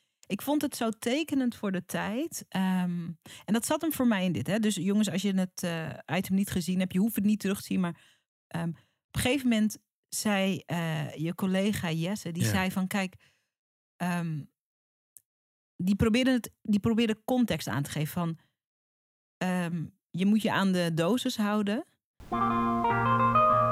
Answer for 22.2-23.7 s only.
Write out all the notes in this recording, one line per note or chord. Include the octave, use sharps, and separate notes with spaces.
A#2 A#3 F4
G4
F4
A#4
A#2 A#3 G4
C5
C5
D#5
A#2 A#3